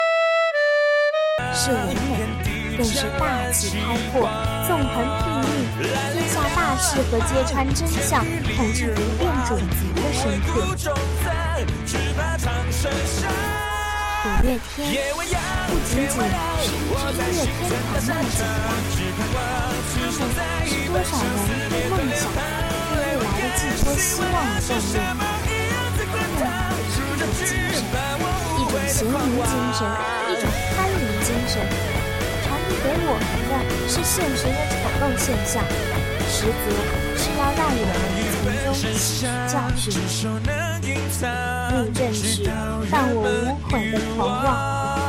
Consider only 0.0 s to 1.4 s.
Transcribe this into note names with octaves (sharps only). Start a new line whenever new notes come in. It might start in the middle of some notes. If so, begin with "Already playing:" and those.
Already playing: E5
D5
D#5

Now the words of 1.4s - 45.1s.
是唯美，更是大气开阔，纵横睥睨。天下大事和揭穿真相、统治不变种族的深刻。五月天不仅仅是一支音乐天团那么简单，他们是多少人对梦想、对未来的寄托希望的动力。他们是一种精神，一种贤民精神，一种贪云精神，传递给我们的是现实的丑陋现象。实则是要让我们从中吸取教训。入阵曲，让我无悔的狂妄；